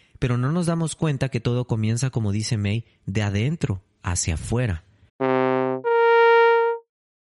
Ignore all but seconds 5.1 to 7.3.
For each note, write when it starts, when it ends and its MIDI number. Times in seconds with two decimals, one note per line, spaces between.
5.21 5.75 48
5.86 6.74 70